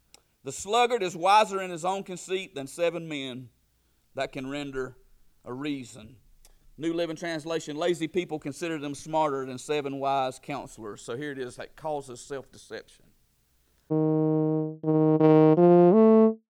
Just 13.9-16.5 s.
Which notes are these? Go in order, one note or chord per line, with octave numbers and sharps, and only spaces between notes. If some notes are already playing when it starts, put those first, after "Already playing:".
Already playing: D#3
D#3
D#3
F3
A3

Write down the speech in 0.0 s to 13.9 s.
The sluggard is wiser in his own conceit than seven men that can render a reason. New Living Translation Lazy people consider them smarter than seven wise counselors. So here it is it causes self deception.